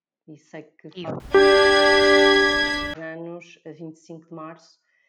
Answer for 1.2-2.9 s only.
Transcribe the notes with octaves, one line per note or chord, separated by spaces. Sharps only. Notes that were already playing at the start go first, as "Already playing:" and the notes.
D4 G4 G#6 B6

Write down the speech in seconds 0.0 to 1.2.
E sei que Ivo.